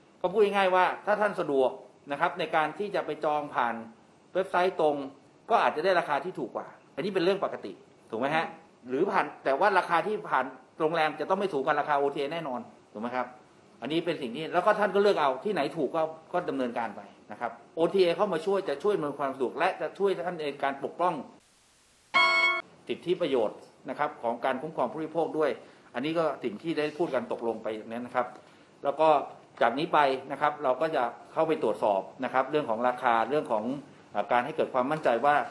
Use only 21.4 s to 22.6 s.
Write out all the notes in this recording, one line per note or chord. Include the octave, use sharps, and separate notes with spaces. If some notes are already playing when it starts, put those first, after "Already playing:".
E4 F4 C#6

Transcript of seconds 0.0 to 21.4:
ก็พูดง่ายๆว่าถ้าท่านสะดวกนะครับ ในการที่จะไปจองผ่านเว็บไซต์ตรงก็อาจจะได้ราคาที่ถูกกว่า อันนี้เป็นเรื่องปกติถูกไหมฮะหรือผ่านแต่ว่าราคาที่ผ่าน โรงแรมจะต้องไม่สูงกว่าราคา OTA แน่นอน ถูกไหมครับอันนี้เป็นสิ่งที่แล้วก็ท่านก็เลือกเอาที่ไหนถูกก็ ก็ดำเนินการไปนะครับ OTA เข้ามาช่วยจะช่วยอำนความสะดวกและจะช่วยท่านเองการปกป้อง